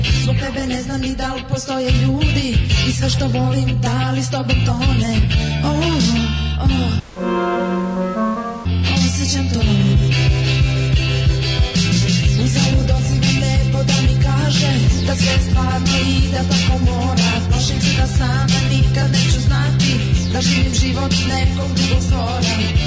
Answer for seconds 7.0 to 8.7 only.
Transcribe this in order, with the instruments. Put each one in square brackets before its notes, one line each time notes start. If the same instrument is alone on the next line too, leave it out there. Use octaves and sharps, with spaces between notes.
[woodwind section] F#3 [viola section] A#3 F4 C5
[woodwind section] F#3
F#3
A3
A#3